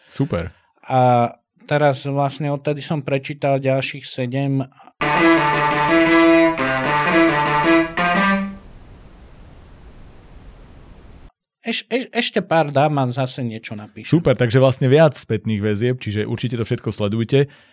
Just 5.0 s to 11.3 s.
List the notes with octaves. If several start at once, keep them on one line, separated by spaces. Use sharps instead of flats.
D3
F3
E3
D3
D3
D3
E3
E3
C3
D3
F3
E3
D3
D3
E3
F3
G3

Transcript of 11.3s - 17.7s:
Eš, eš, ešte pár dám a zase niečo napíšem. Super, takže vlastne viac spätných väzieb, čiže určite to všetko sledujte.